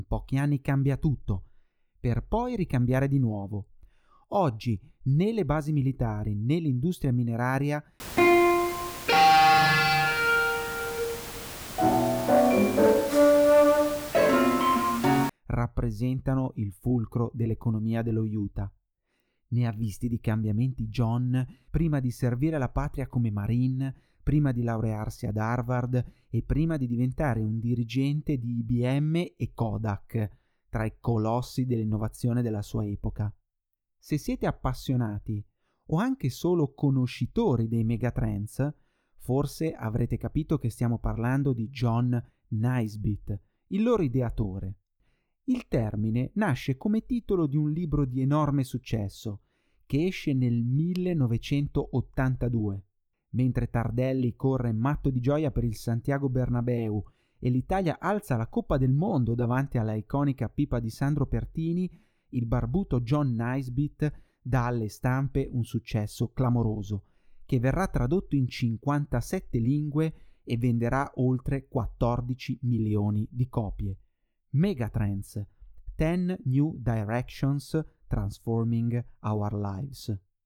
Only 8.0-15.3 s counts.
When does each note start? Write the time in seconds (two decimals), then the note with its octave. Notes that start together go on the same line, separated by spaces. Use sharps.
8.18 F4
9.09 A#4 G5
11.78 B1 E4 E5 F#5
12.28 B3 C#4 D5 E5 F#5
12.51 G#2 C4 F#4 D7
12.77 A3 C#4 D#4 A4 B4 C#5
13.11 D4
14.15 F2 F3 A3 C5 C#5 E5
14.29 F#2 B2 C4 F4
14.58 D#2 C6
14.76 A#3
15.04 C#3 F#3 F#4